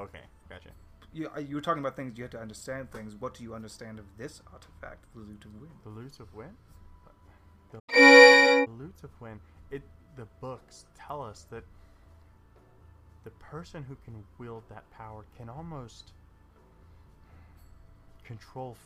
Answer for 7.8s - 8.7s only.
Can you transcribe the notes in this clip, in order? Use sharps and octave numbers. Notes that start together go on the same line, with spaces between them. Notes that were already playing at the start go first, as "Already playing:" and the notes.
C#4 B4 A#6 D7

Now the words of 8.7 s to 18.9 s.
lute of when? It. The books tell us that the person who can wield that power can almost control